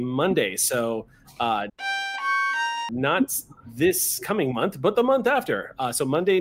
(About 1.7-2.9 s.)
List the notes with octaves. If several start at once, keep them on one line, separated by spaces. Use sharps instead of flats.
G5
C#6 G6
A#5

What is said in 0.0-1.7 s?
Monday. So uh,